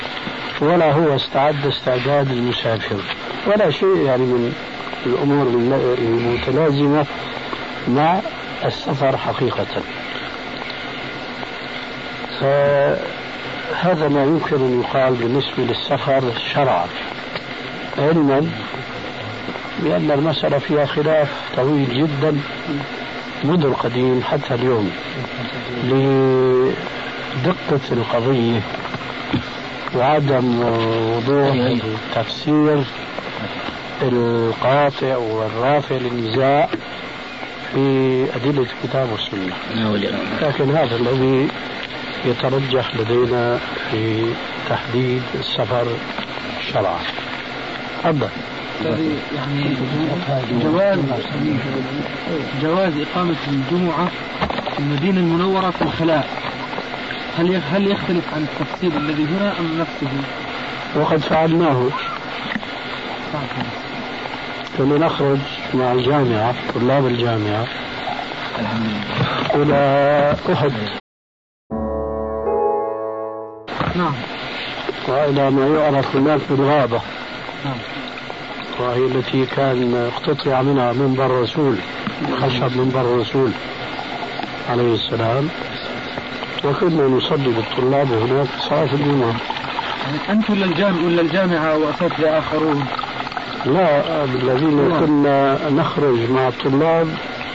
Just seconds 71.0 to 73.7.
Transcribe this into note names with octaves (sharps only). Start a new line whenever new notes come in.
D2 A2
G#4 A#4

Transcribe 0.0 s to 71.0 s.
ولا هو استعد استعداد المسافر. ولا شيء يعني من الأمور المتلازمة مع السفر حقيقة. فهذا ما يمكن أن يقال بالنسبة للسفر شرعا. علما بأن المسألة فيها خلاف طويل جدا منذ القديم حتى اليوم. لدقة القضية وعدم وضوح التفسير القاطع والرافع للنزاع في أدلة الكتاب والسنة لكن هذا الذي يترجح لدينا في تحديد السفر شرعا تفضل. يعني جواز جواز إقامة الجمعة في المدينة المنورة في الخلاء. هل هل يختلف عن التفسير الذي هنا أم نفسه؟ وقد فعلناه. كنا نخرج مع الجامعة طلاب الجامعة. إلى أحد.